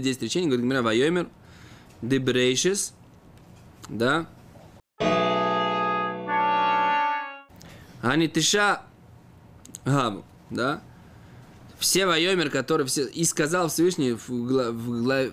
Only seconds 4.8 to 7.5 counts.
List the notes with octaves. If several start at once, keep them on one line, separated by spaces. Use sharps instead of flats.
B1 A3 G#4 D#5
C#4 D4 C#5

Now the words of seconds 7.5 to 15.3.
анитиша гаву, да, все вайомер, которые все, и сказал Всевышний в, гла- в,